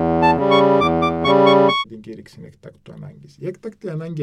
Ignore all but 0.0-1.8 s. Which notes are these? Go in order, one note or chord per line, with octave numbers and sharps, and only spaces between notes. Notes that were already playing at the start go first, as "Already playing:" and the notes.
Already playing: E2
A5
C#3 G3
C#6
E2 D6
D6
C#3 G3 C#6
C#6
C#6